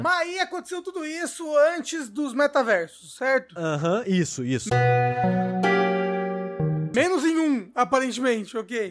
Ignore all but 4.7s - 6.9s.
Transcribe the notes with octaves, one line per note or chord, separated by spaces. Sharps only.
B2 B3
F#3
A#3 C#4 G4
D#3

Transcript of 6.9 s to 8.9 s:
Menos em um, aparentemente, ok?